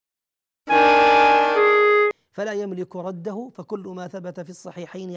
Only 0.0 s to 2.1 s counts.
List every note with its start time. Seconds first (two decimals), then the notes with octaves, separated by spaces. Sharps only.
0.70 D#3 D4 G#5
1.56 G#4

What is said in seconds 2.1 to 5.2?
فلا يملك رده فكل ما ثبت في الصحيحين